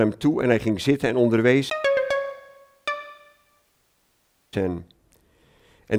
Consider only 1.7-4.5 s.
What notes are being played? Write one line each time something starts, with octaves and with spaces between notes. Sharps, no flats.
D#5
C#5
C5
C#5
D5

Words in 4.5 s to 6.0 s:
hen. En